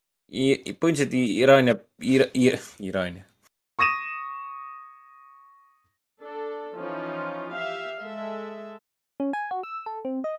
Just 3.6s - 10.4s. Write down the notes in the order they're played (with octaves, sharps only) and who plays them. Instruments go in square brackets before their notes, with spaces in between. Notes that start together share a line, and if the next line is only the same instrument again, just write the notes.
[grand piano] C#6 D#6 A#6 D#7 E7
[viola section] D4 A4
E3 F3 C#4 D#4 F4
G4 E5 F5
G#3 A4 E5
[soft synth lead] C#4
G#5
F#4
E6
A4
C4
D#5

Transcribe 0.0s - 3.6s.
põhimõtteliselt Iraania Ir,, Ir, Iraania,